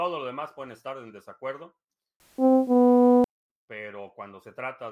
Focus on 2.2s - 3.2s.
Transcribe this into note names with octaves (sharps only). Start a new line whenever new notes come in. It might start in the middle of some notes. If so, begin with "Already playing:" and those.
C4
B3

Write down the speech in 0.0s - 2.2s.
todo lo demás pueden estar en desacuerdo,